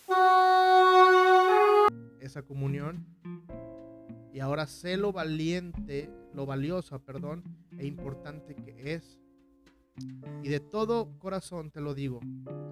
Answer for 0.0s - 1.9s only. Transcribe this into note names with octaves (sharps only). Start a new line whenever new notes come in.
F#4
G#4